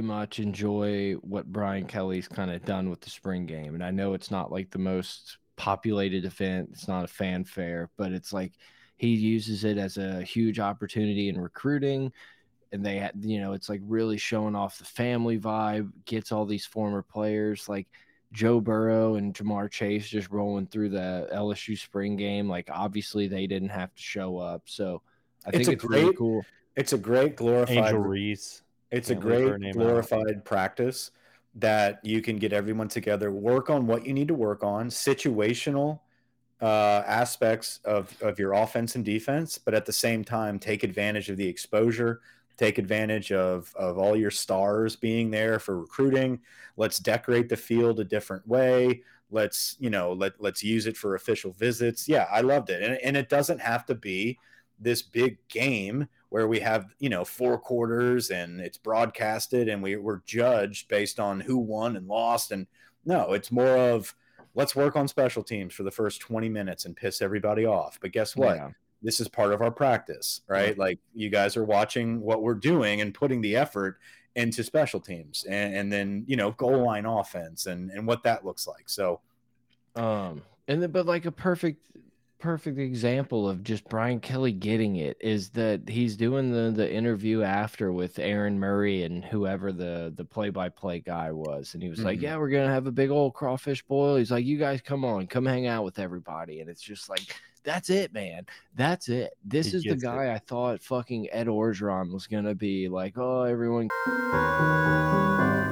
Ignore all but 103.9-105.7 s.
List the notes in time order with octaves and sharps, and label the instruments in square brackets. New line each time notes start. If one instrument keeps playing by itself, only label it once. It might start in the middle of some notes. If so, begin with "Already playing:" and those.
Already playing: [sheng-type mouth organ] A#4 C5
[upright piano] B3
[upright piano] D#2 [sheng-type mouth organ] B4 C#5
[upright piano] D#3
D#2
G3
[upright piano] G#1 [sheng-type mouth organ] C5 D5